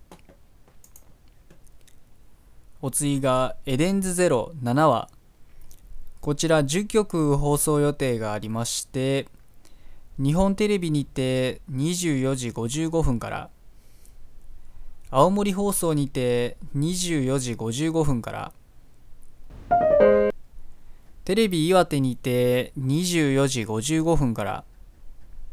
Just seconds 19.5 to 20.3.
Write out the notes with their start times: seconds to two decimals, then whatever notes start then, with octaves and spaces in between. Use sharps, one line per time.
19.71 F5
19.81 D#5
19.90 D5
20.00 G#3 C5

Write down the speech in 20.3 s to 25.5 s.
テレビ岩手にて24時55分から